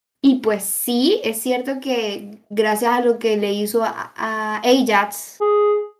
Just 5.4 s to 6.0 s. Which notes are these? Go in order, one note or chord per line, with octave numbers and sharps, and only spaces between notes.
G#4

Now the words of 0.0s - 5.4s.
Y pues sí, es cierto que gracias a lo que le hizo a, a Ajax,